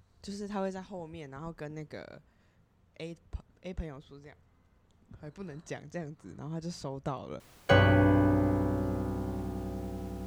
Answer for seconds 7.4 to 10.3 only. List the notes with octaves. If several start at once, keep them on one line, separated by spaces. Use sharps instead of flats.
B1 G2 C4 B4 C#5